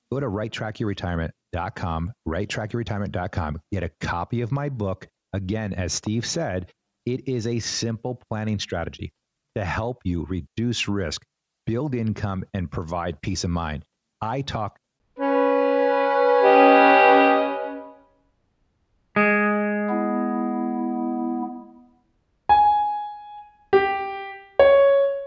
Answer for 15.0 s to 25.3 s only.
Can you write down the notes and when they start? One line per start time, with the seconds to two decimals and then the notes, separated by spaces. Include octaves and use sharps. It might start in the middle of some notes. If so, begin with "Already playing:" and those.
15.19 C#4 B4
16.43 G4 D#5
19.16 G#3
19.90 B3 E4
22.49 G#5
23.73 G4
24.59 C#5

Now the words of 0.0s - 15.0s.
Go to righttrackyourretirement.com, righttrackyourretirement.com, get a copy of my book. Again, as Steve said, it is a simple planning strategy to help you reduce risk, build income and provide peace of mind. I talk